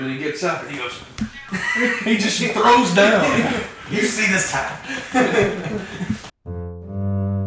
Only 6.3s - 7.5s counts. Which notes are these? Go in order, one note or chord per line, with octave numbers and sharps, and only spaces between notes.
F2
G2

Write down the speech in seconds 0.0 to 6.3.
then he gets up and he goes. he just throws down. You see this time.